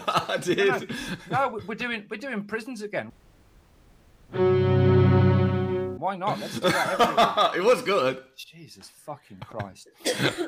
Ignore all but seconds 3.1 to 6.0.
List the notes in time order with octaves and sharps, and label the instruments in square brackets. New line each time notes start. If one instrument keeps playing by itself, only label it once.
[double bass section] G2 C3 [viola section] F#3